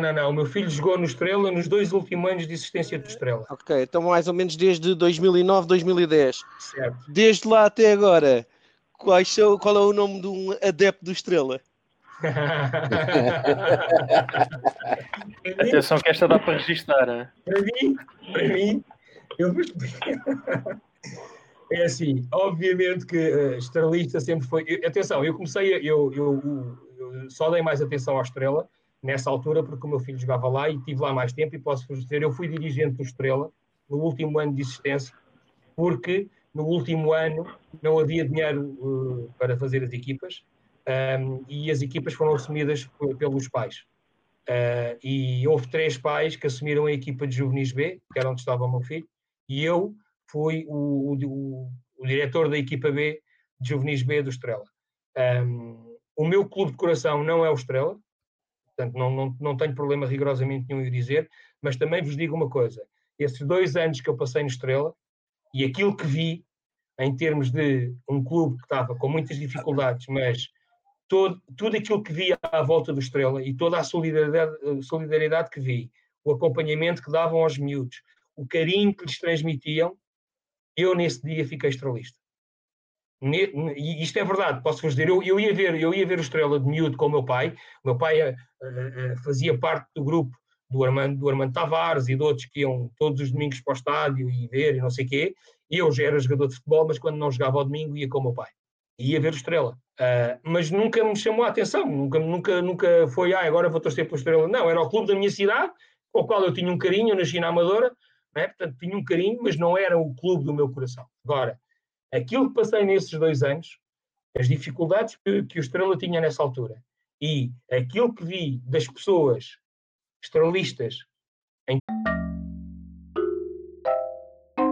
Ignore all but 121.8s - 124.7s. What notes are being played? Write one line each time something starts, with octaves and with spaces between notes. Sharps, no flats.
A3
D2 F3 D6 A#6
F4 F#4 G#4
C5 D#5 E5 G5 E6
C4 D#4 C5 F#5 C6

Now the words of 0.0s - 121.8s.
não, não. O meu filho jogou no Estrela nos dois últimos anos de existência do Estrela. Ok, então mais ou menos desde 2009, 2010. Certo. Desde lá até agora, qual é o nome de um adepto do Estrela? Atenção que esta dá para registrar. Para mim, para mim, eu vou É assim, obviamente que uh, Estrelista sempre foi. Eu, atenção, eu comecei, a, eu, eu, eu, só dei mais atenção à Estrela nessa altura porque o meu filho jogava lá e tive lá mais tempo. E posso vos dizer, eu fui dirigente do Estrela no último ano de existência, porque no último ano não havia dinheiro uh, para fazer as equipas um, e as equipas foram assumidas pelos pais. Uh, e houve três pais que assumiram a equipa de juvenis B, que era onde estava o meu filho, e eu fui o, o, o diretor da equipa B de Juvenis B do Estrela. Um, o meu clube de coração não é o Estrela, portanto não, não, não tenho problema rigorosamente nenhum em dizer, mas também vos digo uma coisa, esses dois anos que eu passei no Estrela, e aquilo que vi em termos de um clube que estava com muitas dificuldades, mas todo, tudo aquilo que vi à volta do Estrela e toda a solidariedade, solidariedade que vi, o acompanhamento que davam aos miúdos, o carinho que lhes transmitiam, eu nesse dia fiquei estrelista. E isto é verdade, posso vos dizer, eu, eu, ia ver, eu ia ver o Estrela de miúdo com o meu pai, o meu pai uh, uh, fazia parte do grupo do Armando, do Armando Tavares e de outros que iam todos os domingos para o estádio e ver e não sei o quê. Eu já era jogador de futebol, mas quando não jogava ao domingo ia com o meu pai. E ia ver o Estrela. Uh, mas nunca me chamou a atenção, nunca, nunca, nunca foi, ah, agora vou torcer para o Estrela. Não, era o clube da minha cidade, com o qual eu tinha um carinho, eu nasci na Amadora, é? portanto tinha um carinho, mas não era o clube do meu coração. Agora, aquilo que passei nesses dois anos, as dificuldades que, que o Estrela tinha nessa altura e aquilo que vi das pessoas estrelistas em